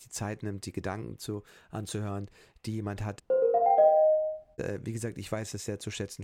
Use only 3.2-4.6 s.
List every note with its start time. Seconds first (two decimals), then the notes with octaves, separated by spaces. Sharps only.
3.30 C5
3.42 A#4
3.54 F5
3.66 G5
3.78 D#5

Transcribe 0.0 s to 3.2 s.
die Zeit nimmt, die Gedanken zu, anzuhören, die jemand hat.